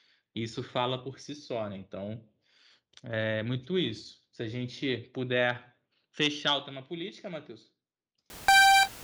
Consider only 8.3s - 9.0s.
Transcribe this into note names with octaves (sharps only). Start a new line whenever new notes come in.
G5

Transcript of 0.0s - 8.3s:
isso fala por si só, né? Então, é muito isso. Se a gente puder fechar o tema política, Matheus.